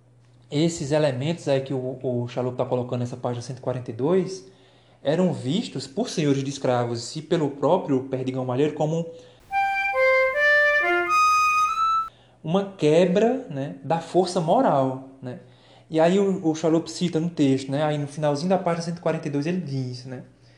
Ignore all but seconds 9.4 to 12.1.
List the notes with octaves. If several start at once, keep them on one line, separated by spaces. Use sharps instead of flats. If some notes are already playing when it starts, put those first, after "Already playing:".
G5
C5
D5
F4
D#6
E6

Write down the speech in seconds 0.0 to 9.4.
esses elementos aí que o, o está colocando nessa página 142 eram vistos por senhores de escravos e pelo próprio Perdigão Malheiro como